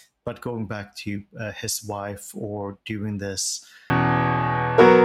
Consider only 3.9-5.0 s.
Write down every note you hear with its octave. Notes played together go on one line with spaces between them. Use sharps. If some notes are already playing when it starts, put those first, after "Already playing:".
Already playing: E2 B2 C#4
F#3 B3 F#4 A#4